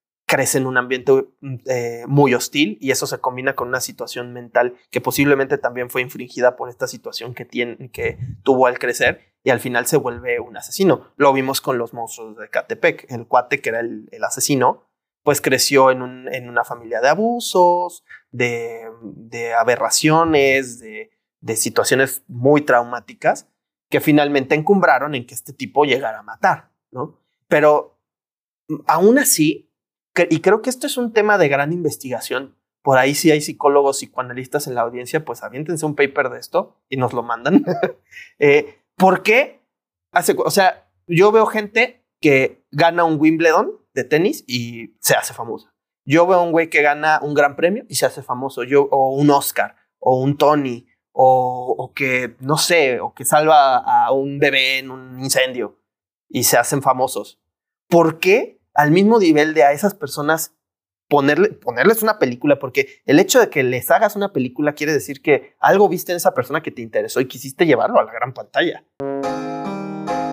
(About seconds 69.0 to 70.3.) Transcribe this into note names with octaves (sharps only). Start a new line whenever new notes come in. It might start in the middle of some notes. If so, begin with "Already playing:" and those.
Already playing: C#3
D#3 C4 F4 G#4
G3
C4 F4 G#4